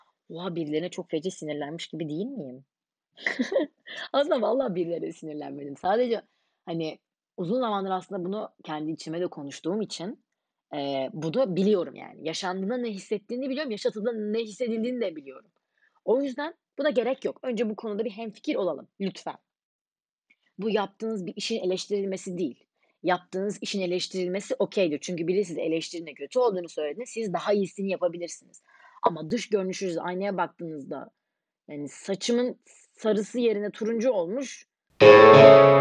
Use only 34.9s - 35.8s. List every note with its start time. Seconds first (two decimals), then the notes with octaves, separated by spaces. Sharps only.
35.01 A2 G#4 C5
35.18 A4 C#5
35.34 C#3 C#5 E5